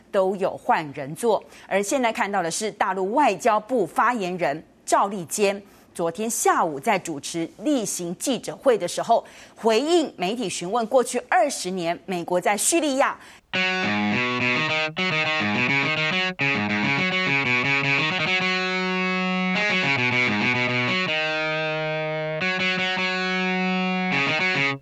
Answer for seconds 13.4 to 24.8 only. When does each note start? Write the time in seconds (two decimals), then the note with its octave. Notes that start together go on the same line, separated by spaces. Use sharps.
13.55 F#3
13.83 G#2
14.12 B2
14.41 B2
14.55 D#3
14.69 D#3
14.98 F#3
15.12 D#3
15.26 D#3
15.40 G#2
15.54 B2
15.69 C#3
15.83 D#3
15.97 D#3
16.12 F#3
16.41 C#3
16.54 G#2
16.69 G#2
16.83 C#3
16.98 F#3
17.12 F#3
17.27 C#3
17.45 B2
17.65 C#3
17.84 C#3
17.98 D#3
18.12 F#3
18.20 D#3
18.27 F#3
18.41 F#3
19.55 G#3
19.69 F#3
19.83 C#3
19.98 B2
20.12 B2
20.27 G#2
20.41 B2
20.55 B2
20.69 B2
20.88 F#3
21.08 D#3
22.42 F#3
22.60 F#3
22.79 F#3
22.98 F#3
24.12 C#3
24.27 D#3
24.40 F#3
24.55 C#3